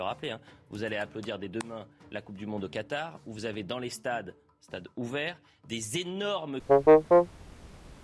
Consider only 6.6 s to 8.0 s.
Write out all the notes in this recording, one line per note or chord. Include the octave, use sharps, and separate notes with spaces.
C#3
D#3
F3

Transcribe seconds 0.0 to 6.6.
rappeler, hein, vous allez applaudir des deux mains la Coupe du Monde au Qatar, où vous avez dans les stades, stades ouverts, des énormes